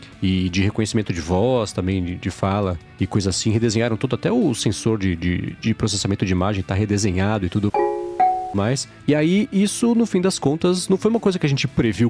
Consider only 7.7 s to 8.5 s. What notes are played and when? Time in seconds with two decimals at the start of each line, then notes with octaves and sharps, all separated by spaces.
7.74 F4 G#4 C#5 G#5
8.20 F#5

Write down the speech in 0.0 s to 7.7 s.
e de reconhecimento de voz também, de, de fala e coisa assim. Redesenharam todo, até o sensor de, de, de processamento de imagem está redesenhado e tudo